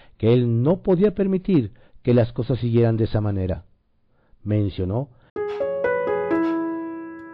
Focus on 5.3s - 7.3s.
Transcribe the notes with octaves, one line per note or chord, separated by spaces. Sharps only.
G#4
C#5
B4
G#4
E4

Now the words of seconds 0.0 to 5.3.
que él no podía permitir que las cosas siguieran de esa manera. Mencionó